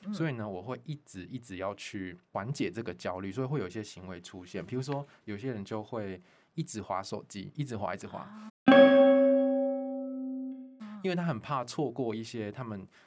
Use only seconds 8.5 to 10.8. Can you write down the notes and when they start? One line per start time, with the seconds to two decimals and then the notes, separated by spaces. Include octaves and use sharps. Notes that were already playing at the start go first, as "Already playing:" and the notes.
8.68 C4 C#5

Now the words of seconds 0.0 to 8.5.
所以呢，我会一直一直要去缓解这个焦虑，所以会有一些行为出现，比如说有些人就会。一直划手机，一直划，一直滑，